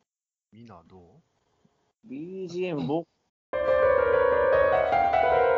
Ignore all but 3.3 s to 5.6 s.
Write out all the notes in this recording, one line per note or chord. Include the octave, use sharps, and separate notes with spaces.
C5 D5
C5 D5
B4 C#5
A#4 C5
B4 C#5
C5 D5
C#5 D#5
E5 F#5
F5 G5
E5 F#5
B4
A#4 C5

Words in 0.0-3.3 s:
みんなど BGM、僕